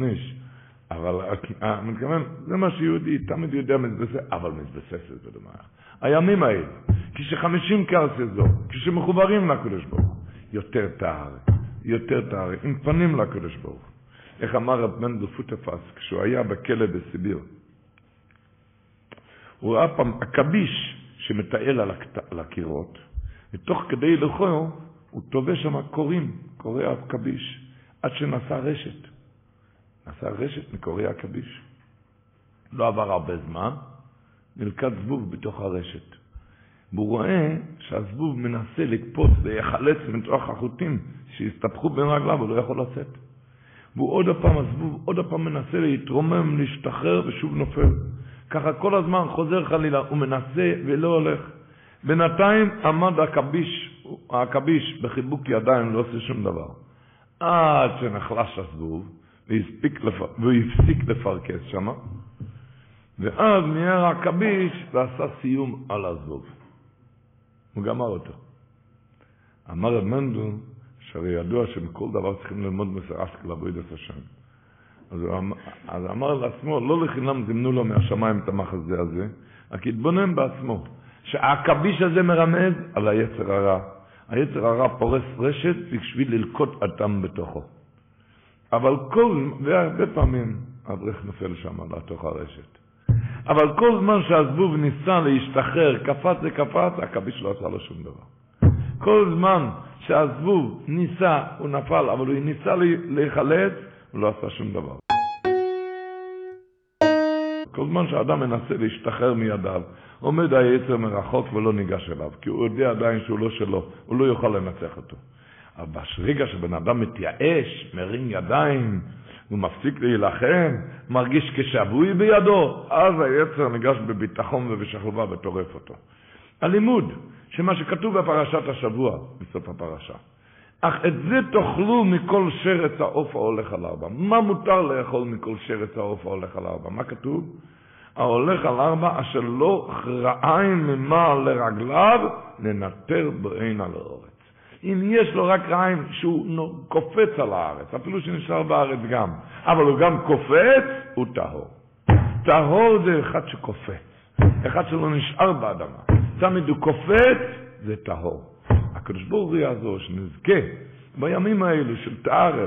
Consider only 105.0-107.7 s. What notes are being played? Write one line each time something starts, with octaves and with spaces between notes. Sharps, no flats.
G#5
F#4
D#4